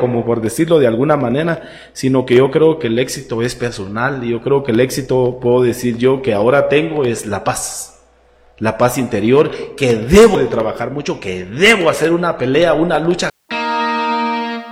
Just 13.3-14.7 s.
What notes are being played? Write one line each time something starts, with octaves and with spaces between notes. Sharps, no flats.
A#3 D#4